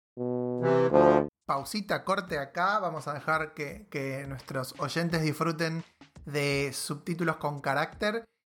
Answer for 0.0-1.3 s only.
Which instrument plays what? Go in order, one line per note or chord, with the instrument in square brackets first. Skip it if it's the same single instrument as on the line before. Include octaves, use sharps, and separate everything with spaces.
[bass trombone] B2
[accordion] C3 E3
[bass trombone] D2 [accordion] F3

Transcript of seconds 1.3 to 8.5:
pausita, corte acá, vamos a dejar que, nuestros oyentes disfruten de subtítulos con carácter